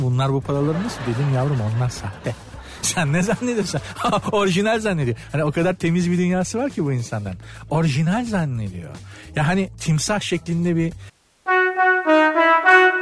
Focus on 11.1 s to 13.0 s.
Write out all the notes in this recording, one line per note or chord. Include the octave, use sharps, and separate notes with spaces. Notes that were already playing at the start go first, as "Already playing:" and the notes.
F#4
F#4
D#4
E4
F#4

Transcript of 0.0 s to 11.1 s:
Bunlar bu paraları nasıl? Dedim yavrum onlar sahte. Sen ne zannediyorsun? Orijinal zannediyor. Hani o kadar temiz bir dünyası var ki bu insanların. Orijinal zannediyor. Ya hani timsah şeklinde bir